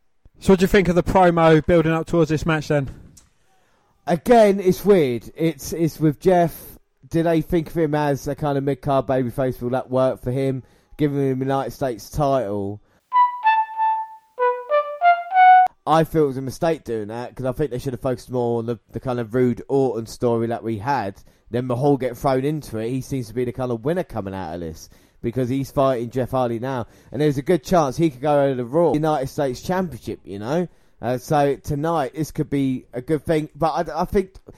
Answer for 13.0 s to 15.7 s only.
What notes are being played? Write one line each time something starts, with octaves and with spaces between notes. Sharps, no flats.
B5
A5
A5
B4
D5
F5
F#5